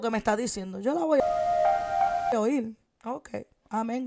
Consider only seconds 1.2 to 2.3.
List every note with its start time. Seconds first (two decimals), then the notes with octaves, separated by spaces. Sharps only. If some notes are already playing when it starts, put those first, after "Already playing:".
Already playing: D#5 F5
1.65 F5 G5
2.01 F5 G5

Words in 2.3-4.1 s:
a oír. Ok. Amén.